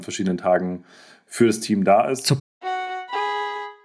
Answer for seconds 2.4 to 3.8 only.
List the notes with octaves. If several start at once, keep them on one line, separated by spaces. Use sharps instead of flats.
F#4 F#5
G#4 B5